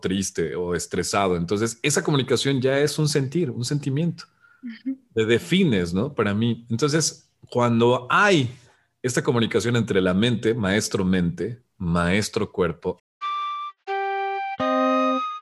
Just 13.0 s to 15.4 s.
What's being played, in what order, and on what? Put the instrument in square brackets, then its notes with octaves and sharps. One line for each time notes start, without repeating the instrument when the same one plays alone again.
[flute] D6
[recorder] G4 [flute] G5
[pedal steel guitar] C4 [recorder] D#5 [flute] D#6